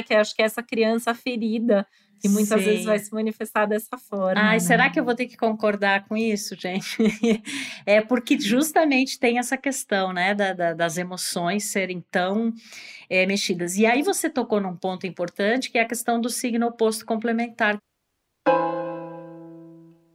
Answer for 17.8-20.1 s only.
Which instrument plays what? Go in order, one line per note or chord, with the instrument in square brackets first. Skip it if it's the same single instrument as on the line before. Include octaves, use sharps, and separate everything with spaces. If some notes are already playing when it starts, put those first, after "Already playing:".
[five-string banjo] E3 C5 G#5 B5